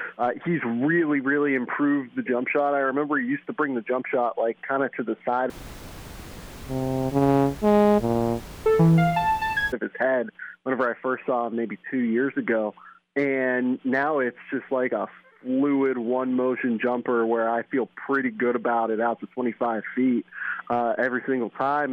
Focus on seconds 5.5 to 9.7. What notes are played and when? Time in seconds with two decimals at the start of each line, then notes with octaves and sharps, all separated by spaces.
6.68 C3
7.12 C#3
7.63 G#3
8.01 A#2
8.66 A4
8.79 E3
8.98 F5
9.16 A5
9.41 A5
9.57 G#6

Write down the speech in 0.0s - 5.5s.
Uh, he's really, really improved the jump shot. I remember he used to bring the jump shot like kind of to the side